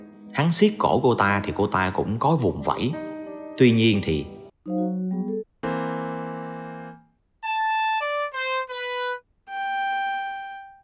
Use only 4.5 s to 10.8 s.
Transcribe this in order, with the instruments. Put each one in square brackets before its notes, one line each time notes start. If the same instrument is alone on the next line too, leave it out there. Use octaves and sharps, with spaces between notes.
[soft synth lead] F#3 [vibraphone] D#4 C5 F5
[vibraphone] F#4
G3 B3 G#4
A4
[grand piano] E3 A#3 C4
[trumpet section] A5
D5
C5
B4
[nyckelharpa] G5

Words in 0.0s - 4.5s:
hắn siết cổ cô ta thì cô ta cũng có vùng vẫy. Tuy nhiên thì